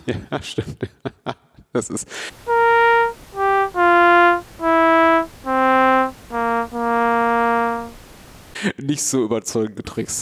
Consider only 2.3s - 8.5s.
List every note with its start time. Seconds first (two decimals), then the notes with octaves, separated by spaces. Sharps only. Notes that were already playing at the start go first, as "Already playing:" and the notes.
2.49 A#4
3.35 G4
3.77 F4
4.62 E4
5.46 C4
6.32 A#3
6.74 A#3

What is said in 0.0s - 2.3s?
Ja, stimmt. Das ist